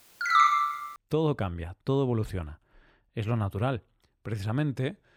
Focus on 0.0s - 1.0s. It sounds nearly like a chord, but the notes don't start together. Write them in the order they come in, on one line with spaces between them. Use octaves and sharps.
F6 B6 E6 D6 C7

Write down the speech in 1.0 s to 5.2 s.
Todo cambia, todo evoluciona. Es lo natural. Precisamente,